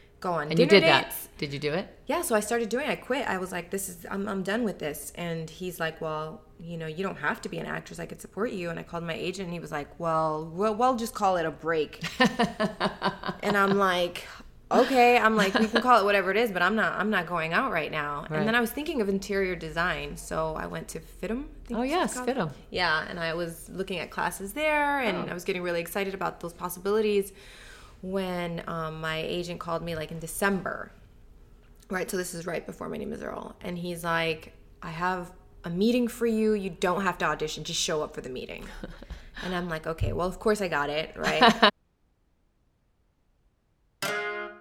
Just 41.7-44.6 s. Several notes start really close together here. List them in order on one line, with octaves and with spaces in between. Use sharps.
G3 F4 G#3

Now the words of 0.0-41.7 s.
go on Mm-hmm. And you dinner did that. dates. Did you do it? yeah so i started doing it. i quit i was like this is I'm, I'm done with this and he's like well you know you don't have to be an actress i could support you and i called my agent and he was like well we'll, we'll just call it a break and i'm like okay i'm like we can call it whatever it is but i'm not i'm not going out right now Right. and then i was thinking of interior design so i went to fitum Oh, yes. FIDM. yeah and i was looking at classes there and Oh. i was getting really excited about those possibilities when um, my agent called me like in december Right, so this is right before My Name is Earl. And he's like, I have a meeting for you. You don't have to audition, just show up for the meeting. and I'm like, okay, well, of course I got it, right?